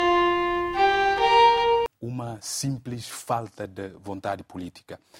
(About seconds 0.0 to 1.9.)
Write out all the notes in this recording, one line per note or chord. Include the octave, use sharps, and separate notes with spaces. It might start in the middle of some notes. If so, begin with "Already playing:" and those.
Already playing: F4
G4
A#4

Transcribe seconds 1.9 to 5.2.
uma simples falta de vontade política.